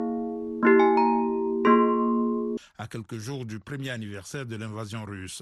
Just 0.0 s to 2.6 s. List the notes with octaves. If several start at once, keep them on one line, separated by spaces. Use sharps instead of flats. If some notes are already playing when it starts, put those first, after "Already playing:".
Already playing: A#3 E4 G#4 F5
A#3 E4 G4
G#5
A#5
A#3 F4 G#4 C6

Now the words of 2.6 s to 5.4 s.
à quelques jours du premier anniversaire de l'invasion russe.